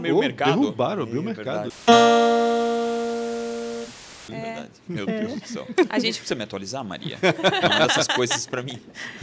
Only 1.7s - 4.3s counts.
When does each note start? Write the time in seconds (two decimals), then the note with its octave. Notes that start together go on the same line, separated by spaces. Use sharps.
1.88 A#3 D4